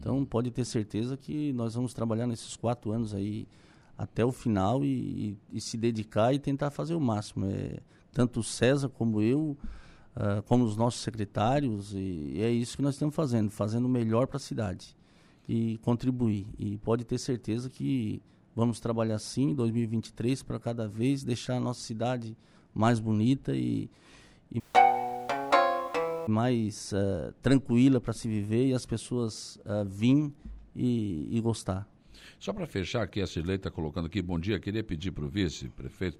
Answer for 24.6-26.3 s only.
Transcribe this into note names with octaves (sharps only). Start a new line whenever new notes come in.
B2 F#5 G5
C#3
C4 F4 C#5
E3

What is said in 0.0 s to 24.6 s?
Então pode ter certeza que nós vamos trabalhar nesses quatro anos aí até o final e, e, e se dedicar e tentar fazer o máximo. É, tanto o César como eu, uh, como os nossos secretários, e, e é isso que nós estamos fazendo, fazendo o melhor para a cidade e contribuir. E pode ter certeza que vamos trabalhar sim em 2023 para cada vez deixar a nossa cidade mais bonita e, e